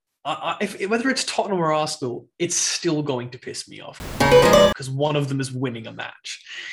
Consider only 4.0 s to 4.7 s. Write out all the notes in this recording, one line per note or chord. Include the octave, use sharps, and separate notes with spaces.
C#3 A#4
B4
F3 G#3 A#4
D5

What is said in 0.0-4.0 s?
I, I, if, whether it's Tottenham or Arsenal, it's still going to piss me off